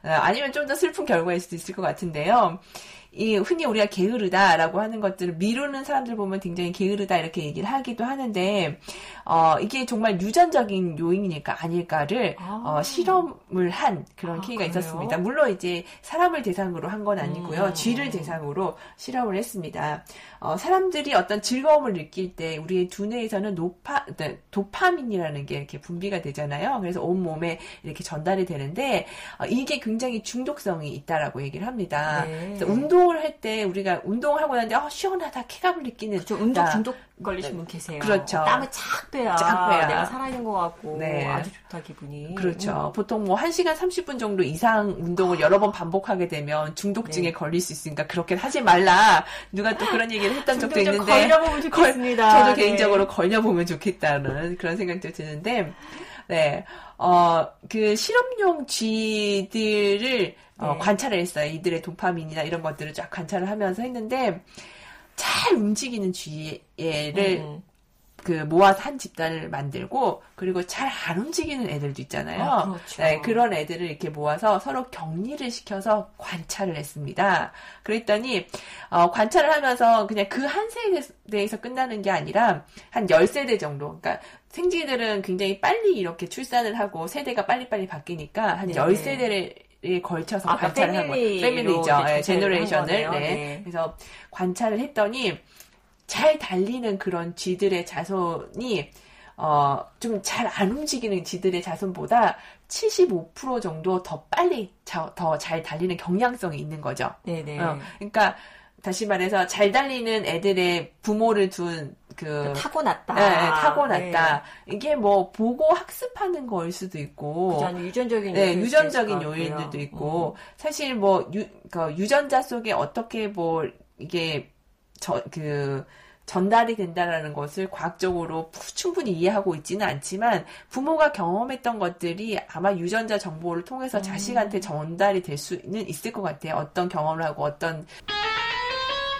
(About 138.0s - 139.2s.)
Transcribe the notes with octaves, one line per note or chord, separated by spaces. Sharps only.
G#4
A4
A#4
B4
C5
C#5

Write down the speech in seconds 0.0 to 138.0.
어, 아니면 좀 더 슬픈 결과일 수도 있을 것 같은데요. 이 흔히 우리가 게으르다라고 하는 것들을 미루는 사람들 보면 굉장히 게으르다 이렇게 얘기를 하기도 하는데 어 이게 정말 유전적인 요인이니까 아닐까를 아. 어, 실험을 한 그런 아, 케이가? 있었습니다. 물론 이제 사람을 대상으로 한 건 아니고요. 음. 쥐를 대상으로 실험을 했습니다. 어, 사람들이 어떤 즐거움을 느낄 때 우리의 두뇌에서는 노파, 네, 도파민이라는 게 이렇게 분비가 되잖아요. 그래서 온 몸에 이렇게 전달이 되는데 어, 이게 굉장히 중독성이 있다라고 얘기를 합니다. 네. 그래서 운동을 할 때 우리가 운동을 하고 나는데 어, 시원하다 쾌감을 느끼는 저 운동 나- 중독 걸리신 분 계세요. 그렇죠. 땀을 착 빼야, 쫙 빼야. 내가 살아있는 것 같고 네. 아주 좋다 기분이. 그렇죠. 보통 뭐 1시간 30분 정도 이상 운동을 여러 번 반복하게 되면 중독증에 네. 걸릴 수 있으니까 그렇게 하지 말라. 누가 또 그런 얘기를 했던 적도 있는데. 걸려보면 좋겠습니다. 저도 네. 개인적으로 걸려보면 좋겠다는 그런 생각도 드는데, 네, 어, 그 실험용 쥐들을 어, 네. 관찰을 했어요. 이들의 도파민이나 이런 것들을 쫙 관찰을 하면서 했는데, 잘 움직이는 쥐를 음. 그 모아서 한 집단을 만들고 그리고 잘 안 움직이는 애들도 있잖아요. 아, 그렇죠. 네, 그런 애들을 이렇게 모아서 서로 격리를 시켜서 관찰을 했습니다. 그랬더니 어, 관찰을 하면서 그냥 그 한 세대에서 끝나는 게 아니라 한 10세대 정도. 그러니까 생쥐들은 굉장히 빨리 이렇게 출산을 하고 세대가 빨리빨리 바뀌니까 한 네. 10세대를 에 걸쳐서 아까 관찰을 하고 family로 family죠. 예, 조사를 제너레이션을 한 거네요. 네. 네. 그래서 관찰을 했더니 잘 달리는 그런 쥐들의 자손이 어, 좀 잘 안 움직이는 쥐들의 자손보다 75% 정도 더 빨리 더 잘 달리는 경향성이 있는 거죠. 네네. 어, 그러니까 다시 말해서 잘 달리는 애들의 부모를 둔 그 타고났다. 네, 네, 타고났다. 네. 이게 뭐 보고 학습하는 거일 수도 있고 그죠, 아니면 유전적인 네, 유전적인. 요인들도 있고, 사실 뭐, 유, 그 유전자 속에 어떻게 뭐, 이게, 저, 그, 전달이 된다라는 것을 과학적으로 충분히 이해하고 있지는 않지만, 부모가 경험했던 것들이 아마 유전자 정보를 통해서 음. 자식한테 전달이 될 수는 있을 것 같아요. 어떤 경험을 하고 어떤